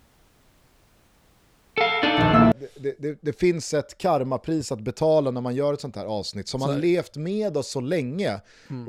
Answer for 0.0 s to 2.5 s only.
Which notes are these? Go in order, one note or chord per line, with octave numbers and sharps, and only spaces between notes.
A4 F5
D4 D#4 A4 D5
D#1 A#1
A#3 E4 E5 E6